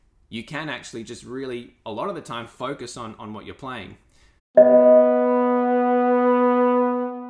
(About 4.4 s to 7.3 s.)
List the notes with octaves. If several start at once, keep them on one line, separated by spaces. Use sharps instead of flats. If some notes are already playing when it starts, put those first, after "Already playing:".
B3 D#5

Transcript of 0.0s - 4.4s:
you can actually just really, a lot of the time, focus on, on what you're playing.